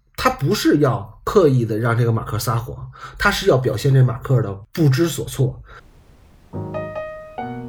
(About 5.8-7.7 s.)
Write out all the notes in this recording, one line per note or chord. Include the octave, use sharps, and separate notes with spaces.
G#2 D#3 F#3
D#5
D#5
B2 A#3 F#5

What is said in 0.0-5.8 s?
他不是要刻意的让这个马克撒谎，他是要表现这马克的不知所措。